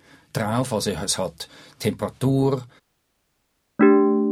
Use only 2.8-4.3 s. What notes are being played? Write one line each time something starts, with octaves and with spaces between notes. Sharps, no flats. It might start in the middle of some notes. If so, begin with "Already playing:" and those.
A3 D4 G4